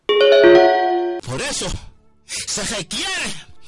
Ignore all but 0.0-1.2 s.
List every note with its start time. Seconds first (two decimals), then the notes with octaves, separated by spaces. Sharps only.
0.09 G#4
0.21 C#5
0.32 E5
0.44 F4
0.55 F#5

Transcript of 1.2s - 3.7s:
por eso se requiere